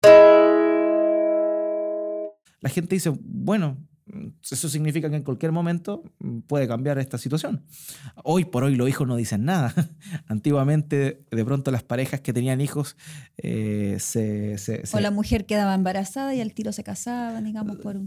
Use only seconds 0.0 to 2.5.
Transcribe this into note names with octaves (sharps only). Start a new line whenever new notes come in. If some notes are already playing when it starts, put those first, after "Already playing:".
G#3 E4